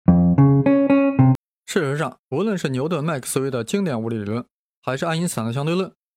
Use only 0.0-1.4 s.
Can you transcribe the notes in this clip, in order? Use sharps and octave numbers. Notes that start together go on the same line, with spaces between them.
F2
C#3
C#4
C#4
C3